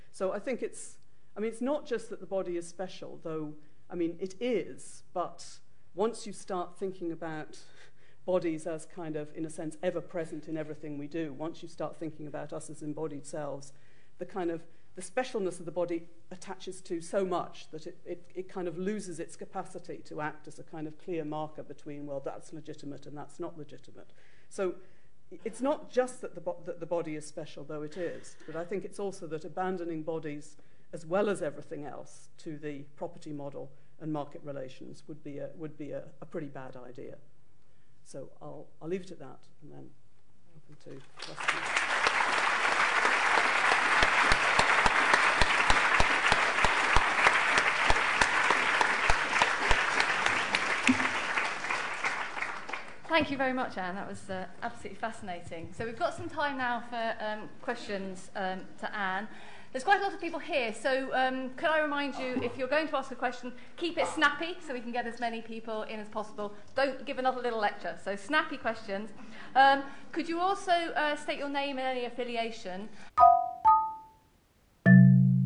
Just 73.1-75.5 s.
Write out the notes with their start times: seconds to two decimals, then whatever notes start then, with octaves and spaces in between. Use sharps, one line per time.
73.18 F5 F#5 B5 D#6
73.65 A5 D#6
74.86 C3 F#3 A6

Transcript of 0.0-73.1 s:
So I think it's, I mean, it's not just that the body is special, though, I mean, it is, but once you start thinking about bodies as kind of, in a sense, ever present in everything we do. Once you start thinking about us as embodied selves, the kind of the specialness of the body attaches to so much that it, it, it kind of loses its capacity to act as a kind of clear marker between, well, that's legitimate and that's not legitimate. So it's not just that the, bo- that the body is special, though it is, but I think it's also that abandoning bodies as well as everything else to the property model and market relations would be a, would be a, a pretty bad idea. So I'll, I'll leave it at that and then open to questions. Thank you very much, Anne. That was uh, absolutely fascinating. So we've got some time now for um, questions um, to Anne. There's quite a lot of people here, so um, could I remind you, if you're going to ask a question, keep it snappy so we can get as many people in as possible. Don't give another little lecture. So snappy questions. Um, could you also uh, state your name and any affiliation?